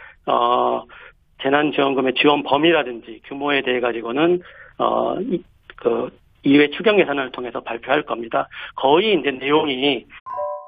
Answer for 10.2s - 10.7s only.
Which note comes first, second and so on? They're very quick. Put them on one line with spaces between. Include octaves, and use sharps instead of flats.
C6 B5 F#5 D5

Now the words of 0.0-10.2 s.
어, 재난지원금의 지원 범위라든지 규모에 대해 가지고는 어, 그 이외 추경 예산을 통해서 발표할 겁니다. 거의 이제 내용이